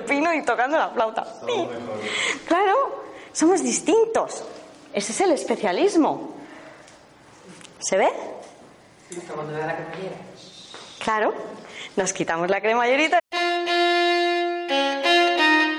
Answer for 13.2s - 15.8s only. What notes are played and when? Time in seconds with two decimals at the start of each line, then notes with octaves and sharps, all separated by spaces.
13.32 F4
13.66 F4
14.69 C#4
15.03 F4
15.37 D#4